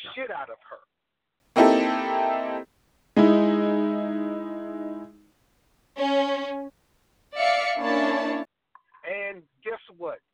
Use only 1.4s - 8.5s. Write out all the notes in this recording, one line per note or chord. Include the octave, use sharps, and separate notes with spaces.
A#3 C4 D#4 E4 G4 A4
G#3 D#4 E4
C#4
D5 E5 F5 C#7
A#3 C#4 D4 E4 C#5 A5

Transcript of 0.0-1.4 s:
shit out of her.